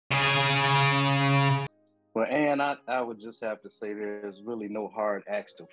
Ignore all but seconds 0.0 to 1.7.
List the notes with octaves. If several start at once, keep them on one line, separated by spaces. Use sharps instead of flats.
C#3 G#4